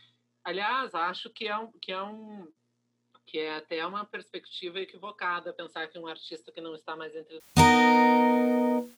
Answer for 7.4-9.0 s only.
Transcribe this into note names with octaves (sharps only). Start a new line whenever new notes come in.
B3 D#4 A#4